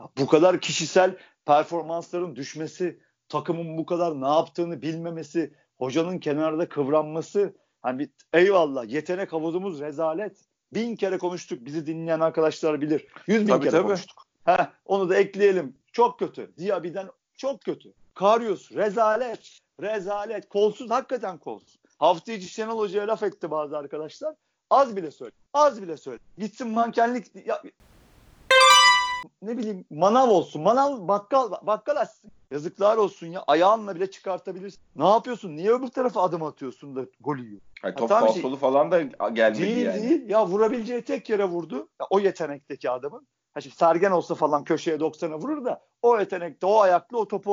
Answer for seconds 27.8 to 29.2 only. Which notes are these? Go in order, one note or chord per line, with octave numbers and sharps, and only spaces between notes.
C5
D6
B5